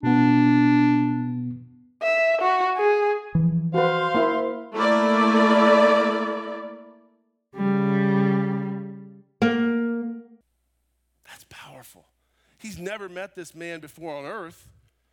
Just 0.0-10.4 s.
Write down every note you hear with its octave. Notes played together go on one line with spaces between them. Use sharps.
B2 B3 D4
E5
F#4
G#4
E3 F3
F#4 B4 C5 F5 C6
A#3 E4
A3 A#3 E4 D5
C#3 G3
A#3